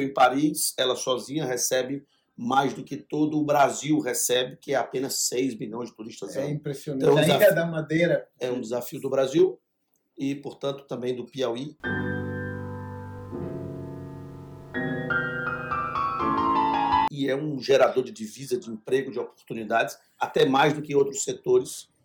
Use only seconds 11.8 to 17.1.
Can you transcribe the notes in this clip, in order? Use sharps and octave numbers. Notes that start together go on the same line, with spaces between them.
G2 D3 F#3 B3 G6 A6
F#2 C#3 F3 A3
C3 D#3 F#3 B3 G#6 A#6
F6 G6
D#6 F6
D6 E6
C#6 D#6
E3 A3 C#4 E4 C6 D6
A#5 C6
A5 B5
G#5 A#5
A5 B5